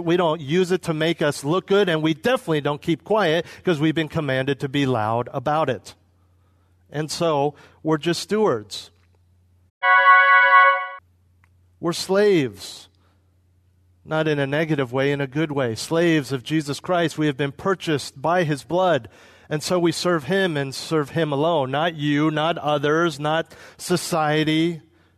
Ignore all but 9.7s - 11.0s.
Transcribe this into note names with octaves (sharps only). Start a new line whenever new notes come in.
C#5 F#5 B5 C#6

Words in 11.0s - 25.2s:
We're slaves. Not in a negative way, in a good way. Slaves of Jesus Christ. We have been purchased by his blood. And so we serve him and serve him alone. Not you, not others, not society,